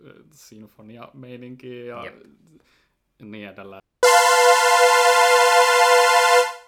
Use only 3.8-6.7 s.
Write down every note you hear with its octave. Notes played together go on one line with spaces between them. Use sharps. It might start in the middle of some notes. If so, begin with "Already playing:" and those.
B4 F5 A5 C6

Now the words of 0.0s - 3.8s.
sinfonia-meininkiä ja yep. niin edelleen.